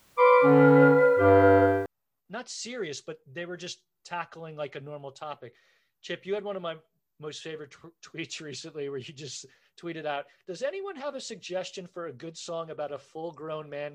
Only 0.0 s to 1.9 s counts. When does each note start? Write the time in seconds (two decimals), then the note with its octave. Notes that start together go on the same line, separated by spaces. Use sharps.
0.18 B4 C#5 B5 C6 D6 F6
0.44 D3 C#4
1.19 G2 G4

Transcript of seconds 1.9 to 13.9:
not serious, but they were just tackling like a normal topic. Chip, you had one of my most favorite tw- tweets recently where you just tweeted out, "Does anyone have a suggestion for a good song about a full-grown man